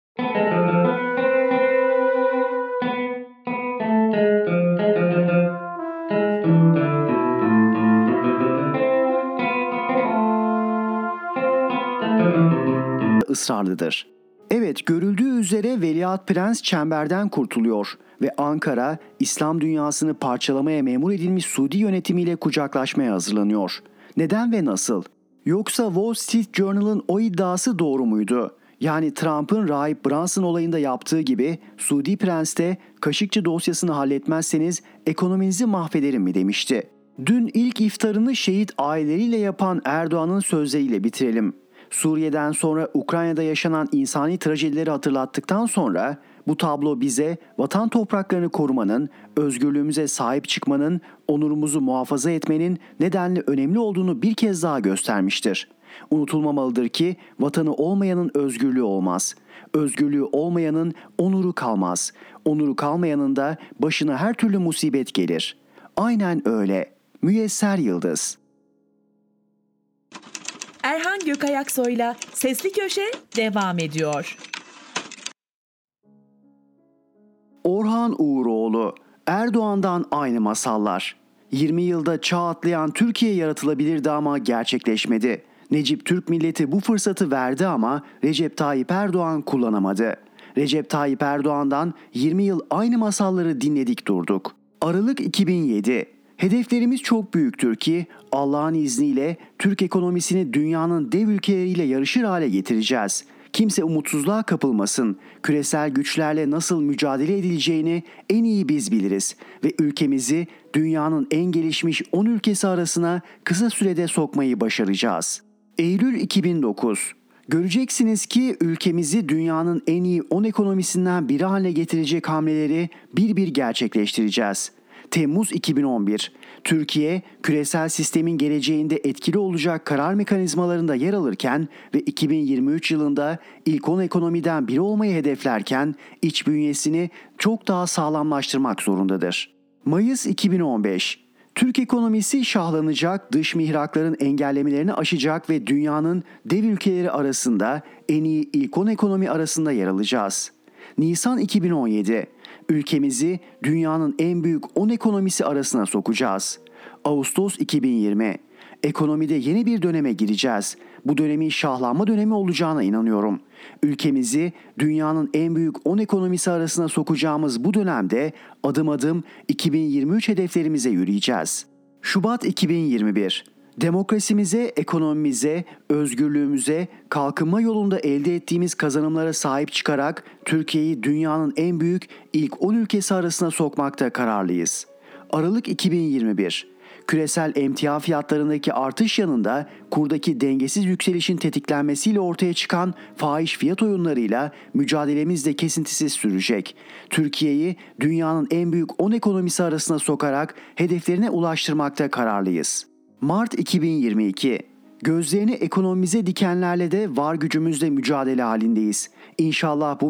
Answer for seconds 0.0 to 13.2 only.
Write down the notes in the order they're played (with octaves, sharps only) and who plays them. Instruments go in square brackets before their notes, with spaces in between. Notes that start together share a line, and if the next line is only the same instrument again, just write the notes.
[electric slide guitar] B3 [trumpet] A4
[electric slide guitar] G#3
G#3
F3
F3
[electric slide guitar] B3 [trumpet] B4
[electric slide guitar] C4
C4
B3
B3
A3
G#3
F3
G#3
F3
F3
F3
[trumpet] F4
E4
[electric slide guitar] G#3
[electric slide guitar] E3 [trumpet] D4
[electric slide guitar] D3 [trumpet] E4
[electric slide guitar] B2
[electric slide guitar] A2 [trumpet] F4
[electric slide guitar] A2
[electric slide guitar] B2 [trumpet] E4
[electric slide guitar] B2
C3
D3
[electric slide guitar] C4 [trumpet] E4
[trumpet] F4
[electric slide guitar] B3 [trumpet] F4
[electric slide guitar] B3
C4
B3
[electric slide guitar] A3 [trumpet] F4
[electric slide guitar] C4
B3
[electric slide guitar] A3 [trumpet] E4
[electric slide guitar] F3
D3
E3
C3
C3
A2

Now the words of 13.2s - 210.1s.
ısrarlıdır. Evet görüldüğü üzere Veliaht Prens çemberden kurtuluyor ve Ankara İslam dünyasını parçalamaya memur edilmiş Suudi yönetimiyle kucaklaşmaya hazırlanıyor. Neden ve nasıl? Yoksa Wall Street Journal'ın o iddiası doğru muydu? Yani Trump'ın Rahip Brunson olayında yaptığı gibi Suudi Prens de Kaşıkçı dosyasını halletmezseniz ekonominizi mahvederim mi demişti. Dün ilk iftarını şehit aileleriyle yapan Erdoğan'ın sözleriyle bitirelim. Suriye'den sonra Ukrayna'da yaşanan insani trajedileri hatırlattıktan sonra bu tablo bize vatan topraklarını korumanın, özgürlüğümüze sahip çıkmanın, onurumuzu muhafaza etmenin nedenli önemli olduğunu bir kez daha göstermiştir. Unutulmamalıdır ki vatanı olmayanın özgürlüğü olmaz. Özgürlüğü olmayanın onuru kalmaz. Onuru kalmayanın da başına her türlü musibet gelir. Aynen öyle. Müyesser Yıldız Erhan Gökayaksoy'la Sesli Köşe devam ediyor. Orhan Uğuroğlu Erdoğan'dan aynı masallar. 20 yılda çağ atlayan Türkiye yaratılabilirdi ama gerçekleşmedi. Necip Türk milleti bu fırsatı verdi ama Recep Tayyip Erdoğan kullanamadı. Recep Tayyip Erdoğan'dan 20 yıl aynı masalları dinledik durduk. Aralık 2007 Hedeflerimiz çok büyüktür ki Allah'ın izniyle Türk ekonomisini dünyanın dev ülkeleriyle yarışır hale getireceğiz. Kimse umutsuzluğa kapılmasın. Küresel güçlerle nasıl mücadele edileceğini en iyi biz biliriz ve ülkemizi dünyanın en gelişmiş 10 ülkesi arasına kısa sürede sokmayı başaracağız. Eylül 2009 Göreceksiniz ki ülkemizi dünyanın en iyi 10 ekonomisinden biri haline getirecek hamleleri bir bir gerçekleştireceğiz. Temmuz 2011 Türkiye küresel sistemin geleceğinde etkili olacak karar mekanizmalarında yer alırken ve 2023 yılında ilk 10 ekonomiden biri olmayı hedeflerken iç bünyesini çok daha sağlamlaştırmak zorundadır. Mayıs 2015 Türk ekonomisi şahlanacak, dış mihrakların engellemelerini aşacak ve dünyanın dev ülkeleri arasında en iyi ilk 10 ekonomi arasında yer alacağız. Nisan 2017 ülkemizi dünyanın en büyük 10 ekonomisi arasına sokacağız. Ağustos 2020 Ekonomide yeni bir döneme gireceğiz. Bu dönemin şahlanma dönemi olacağına inanıyorum. Ülkemizi dünyanın en büyük 10 ekonomisi arasına sokacağımız bu dönemde adım adım 2023 hedeflerimize yürüyeceğiz. Şubat 2021 Demokrasimize, ekonomimize, özgürlüğümüze, kalkınma yolunda elde ettiğimiz kazanımlara sahip çıkarak Türkiye'yi dünyanın en büyük ilk 10 ülkesi arasına sokmakta kararlıyız. Aralık 2021 Küresel emtia fiyatlarındaki artış yanında kurdaki dengesiz yükselişin tetiklenmesiyle ortaya çıkan fahiş fiyat oyunlarıyla mücadelemiz de kesintisiz sürecek. Türkiye'yi dünyanın en büyük 10 ekonomisi arasına sokarak hedeflerine ulaştırmakta kararlıyız. Mart 2022 Gözlerini ekonomimize dikenlerle de var gücümüzle mücadele halindeyiz. İnşallah bu